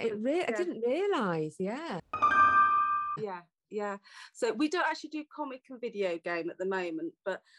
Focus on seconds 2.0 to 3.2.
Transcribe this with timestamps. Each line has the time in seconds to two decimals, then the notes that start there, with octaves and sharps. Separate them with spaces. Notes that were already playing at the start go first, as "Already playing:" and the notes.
2.13 D#6
2.22 D6
2.31 G6
2.40 D6
2.48 D#6